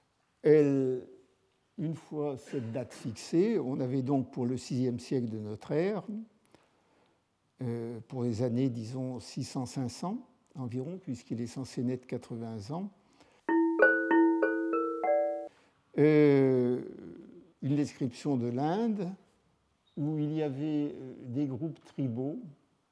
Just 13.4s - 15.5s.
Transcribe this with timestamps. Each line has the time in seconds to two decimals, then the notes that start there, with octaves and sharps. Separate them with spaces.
13.49 E4
13.79 A4 C5
14.11 E4
14.42 A4 C5
14.73 A#4
15.04 D5 F#5